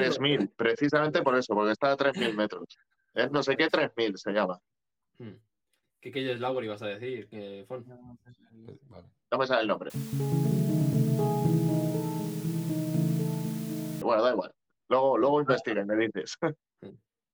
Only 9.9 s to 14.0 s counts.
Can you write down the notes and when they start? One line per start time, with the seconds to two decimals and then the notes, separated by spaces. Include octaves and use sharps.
9.94 C#3 A3
10.13 C#3
10.20 G#4
10.32 C#3 E3
10.45 A3
10.51 D#3 F#3
10.69 D#3 D#4
10.81 C#3
10.93 C3 D#3 A3
11.19 G#4
11.44 C3 D#3 E3
11.69 D#4
11.94 A4
12.19 G#3
12.45 E3
12.69 D#4
12.94 C#3 E3 A3
13.19 A4
13.45 A3
13.70 D#4